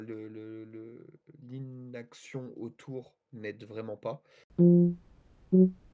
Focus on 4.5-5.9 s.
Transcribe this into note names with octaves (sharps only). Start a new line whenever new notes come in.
F3
F#3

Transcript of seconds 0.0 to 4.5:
l'inaction autour n'aide vraiment pas